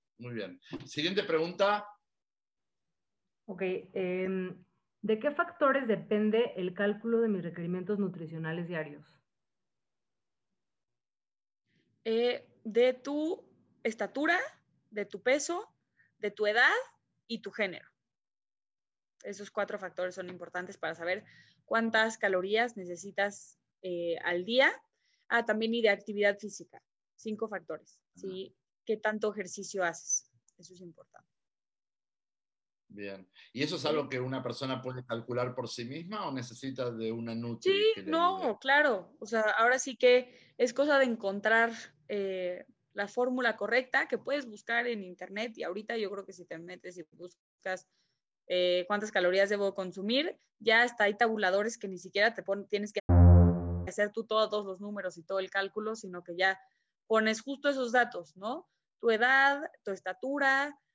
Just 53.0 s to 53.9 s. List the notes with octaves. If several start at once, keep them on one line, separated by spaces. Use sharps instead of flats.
F2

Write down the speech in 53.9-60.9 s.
hacer tú todos los números y todo el cálculo, sino que ya pones justo esos datos, ¿no? Tu edad, tu estatura,